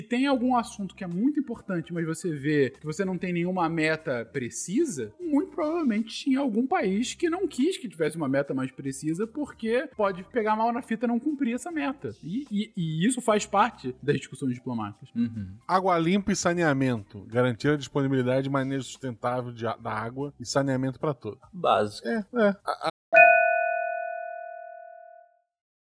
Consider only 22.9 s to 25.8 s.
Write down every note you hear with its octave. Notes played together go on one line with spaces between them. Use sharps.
E5 F5 F#6 A6 D#7